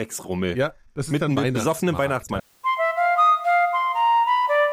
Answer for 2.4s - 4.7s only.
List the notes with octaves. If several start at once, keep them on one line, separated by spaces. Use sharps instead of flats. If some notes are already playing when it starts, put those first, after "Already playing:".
C6
E5
F5
D#6
F5
C6
A#5
B5
D5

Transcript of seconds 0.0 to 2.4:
Drecksrummel. Ja, das ist mit dann einem Weihnachtsmarkt besoffenen Weihnachtsmann.